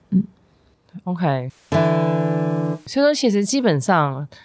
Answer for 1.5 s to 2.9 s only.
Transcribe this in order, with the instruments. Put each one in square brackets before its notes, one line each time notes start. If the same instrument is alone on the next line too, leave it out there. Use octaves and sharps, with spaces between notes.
[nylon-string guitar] D3 E3